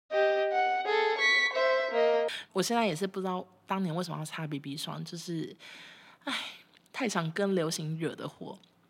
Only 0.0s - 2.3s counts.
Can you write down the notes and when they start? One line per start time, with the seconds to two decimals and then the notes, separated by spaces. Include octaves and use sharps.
0.12 G4 D#5
0.52 F#5
0.86 G#4 A4
1.18 C#6 B6
1.53 C5 E5
1.91 A#3 D#5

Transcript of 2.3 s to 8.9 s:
我现在也是不知道当年为什么要擦 BB 霜，就是。唉，太想跟流行惹的祸。